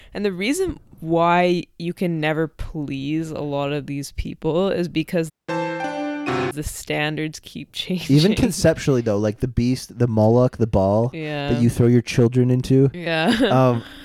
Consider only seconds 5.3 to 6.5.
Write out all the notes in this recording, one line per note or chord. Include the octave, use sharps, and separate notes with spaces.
E3 C5 A5
D4 G5
G1 C3 F4 F#4 D#7